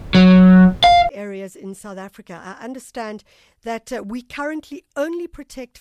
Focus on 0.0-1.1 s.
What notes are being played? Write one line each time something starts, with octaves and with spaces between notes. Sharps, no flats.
F#3
F5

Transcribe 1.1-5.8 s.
areas in South Africa. I understand that uh, we currently only protect